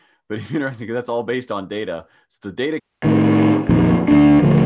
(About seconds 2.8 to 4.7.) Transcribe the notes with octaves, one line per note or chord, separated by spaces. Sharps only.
A2 D#3
A#1 F2 A#2 D#3
D2 B3 D4
D#1 D3 F3 A3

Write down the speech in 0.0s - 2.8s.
but interesting because that's all based on data. So the data